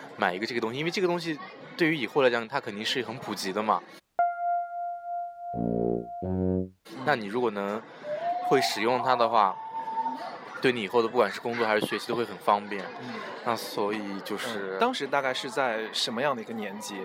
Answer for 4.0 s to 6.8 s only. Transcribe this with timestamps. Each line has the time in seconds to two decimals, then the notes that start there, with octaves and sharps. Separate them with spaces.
4.19 F5
5.54 A#1
6.23 F#2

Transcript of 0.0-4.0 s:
买一个这个东西，因为这个东西对于以后来讲，它肯定是很普及的嘛，